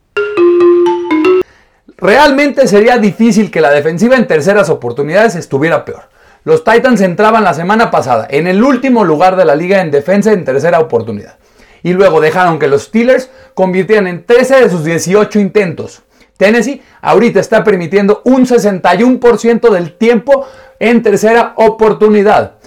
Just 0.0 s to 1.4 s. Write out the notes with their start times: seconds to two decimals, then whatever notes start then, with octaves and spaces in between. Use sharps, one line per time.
0.17 G#4
0.37 F4
0.61 F4
0.86 A5
1.11 D#4
1.25 F#4